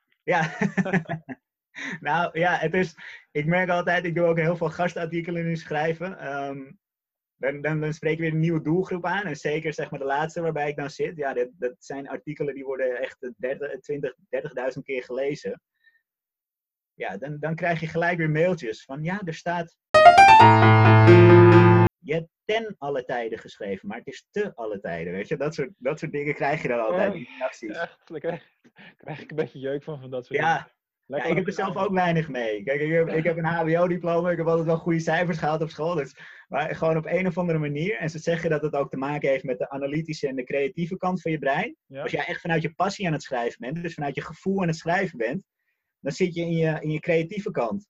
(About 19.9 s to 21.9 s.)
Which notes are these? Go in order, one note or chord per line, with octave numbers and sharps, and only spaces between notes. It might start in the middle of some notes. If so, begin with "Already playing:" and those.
D#5
F5
G5
A5
A2 A#5
A2
A2
F3
F3
F3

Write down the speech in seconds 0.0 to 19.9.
Ja. nou ja, het is. Ik merk altijd, ik doe ook heel veel gastartikelen nu schrijven. Ehm, dan, dan, dan spreek ik weer een nieuwe doelgroep aan. En zeker zeg maar de laatste waarbij ik dan zit. Ja, dat, dat zijn artikelen die worden echt 30, 20, 30.000 keer gelezen. Ja, dan, dan krijg je gelijk weer mailtjes van ja, er staat.